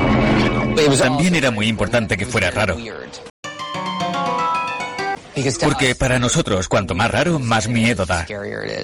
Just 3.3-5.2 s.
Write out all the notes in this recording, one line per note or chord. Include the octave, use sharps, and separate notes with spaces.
D5
C6
F#3
C6
F3
C#4
B3
E5
G#5
A5
F#5
G4